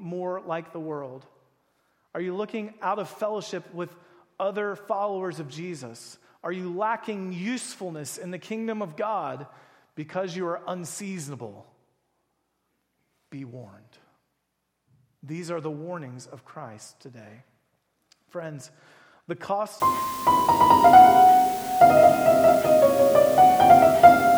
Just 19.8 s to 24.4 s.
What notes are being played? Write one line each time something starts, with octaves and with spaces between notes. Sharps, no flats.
C6
B5
A#5
B5
A#5
F5
F#5
F5
D#5
E5
F5
E5
E5
F5
D#5
C#5
C#5
D5
F#5
G5
F5
E5
F5